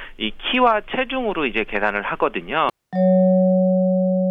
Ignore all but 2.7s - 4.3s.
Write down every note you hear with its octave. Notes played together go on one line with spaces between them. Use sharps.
F#3 C#5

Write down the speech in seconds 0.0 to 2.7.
이 키와 체중으로 이제 계산을 하거든요.